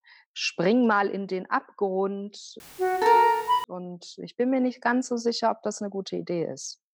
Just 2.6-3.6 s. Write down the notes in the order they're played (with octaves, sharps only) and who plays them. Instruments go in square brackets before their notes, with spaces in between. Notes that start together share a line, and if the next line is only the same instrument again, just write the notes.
[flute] F#4
[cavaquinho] A4 A#4 [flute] A#5
[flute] B5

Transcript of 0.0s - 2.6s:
spring mal in den Abgrund.